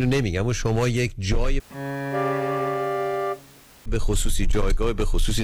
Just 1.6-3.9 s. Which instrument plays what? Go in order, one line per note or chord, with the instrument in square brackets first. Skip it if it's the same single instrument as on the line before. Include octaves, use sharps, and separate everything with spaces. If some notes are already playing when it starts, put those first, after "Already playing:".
[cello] C#3
[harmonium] G4 D5 F5